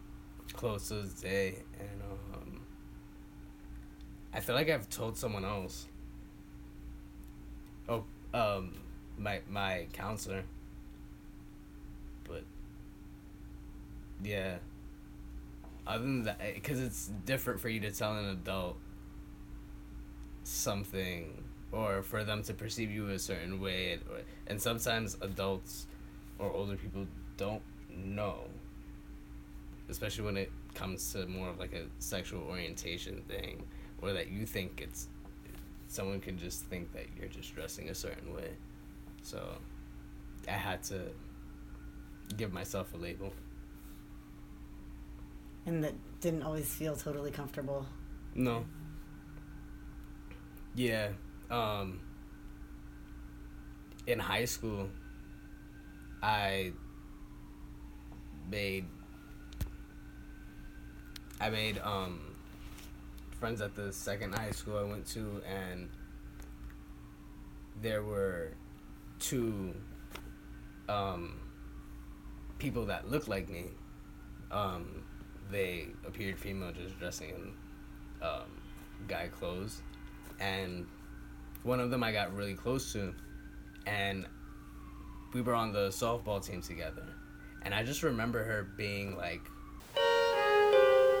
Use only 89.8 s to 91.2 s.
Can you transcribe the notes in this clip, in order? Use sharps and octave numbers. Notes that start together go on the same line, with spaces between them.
A#4 C#5
G#4
G4 C5